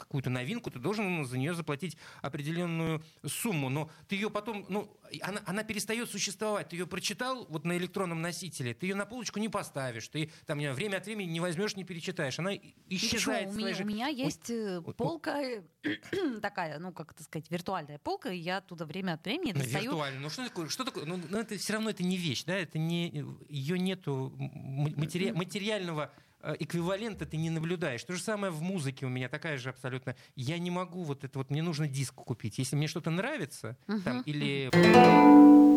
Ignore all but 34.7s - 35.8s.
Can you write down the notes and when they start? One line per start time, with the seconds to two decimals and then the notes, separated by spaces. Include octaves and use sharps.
34.73 F3
34.83 A3
34.94 B3
35.04 D4